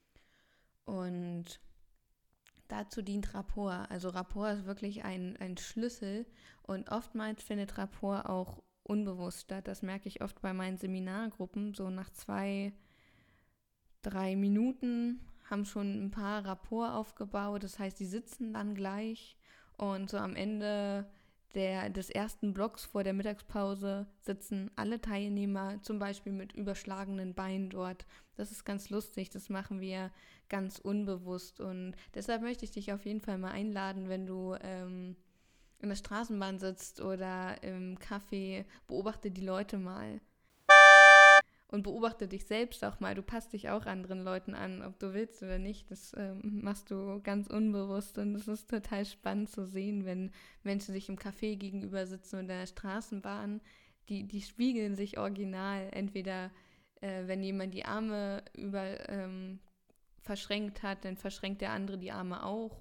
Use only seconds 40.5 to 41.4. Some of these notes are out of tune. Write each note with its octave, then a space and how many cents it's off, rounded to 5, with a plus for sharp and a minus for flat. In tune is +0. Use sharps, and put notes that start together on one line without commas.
D5 +0 G5 +0 D6 +0